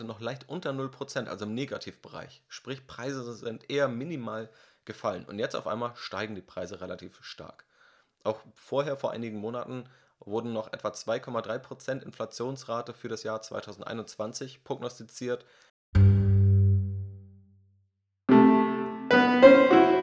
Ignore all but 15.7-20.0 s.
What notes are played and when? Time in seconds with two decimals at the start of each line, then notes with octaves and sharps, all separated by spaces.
15.95 G2
18.29 C3 A3
19.11 B3 B4
19.43 C#4 C5
19.71 E4 F#4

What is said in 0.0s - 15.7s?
noch leicht unter 0%, also im Negativbereich. Sprich, Preise sind eher minimal gefallen und jetzt auf einmal steigen die Preise relativ stark. Auch vorher, vor einigen Monaten, wurden noch etwa 2,3% Inflationsrate für das Jahr 2021 prognostiziert.